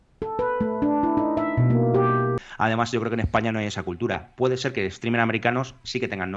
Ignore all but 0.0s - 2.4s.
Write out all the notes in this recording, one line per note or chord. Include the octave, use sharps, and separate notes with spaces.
A4
B4
A3
D4
E4
D#4
E5
B2
A#3
G4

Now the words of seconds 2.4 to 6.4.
además yo creo que en España no hay esa cultura. Puede ser que streamers americanos sí que tengan ¿no?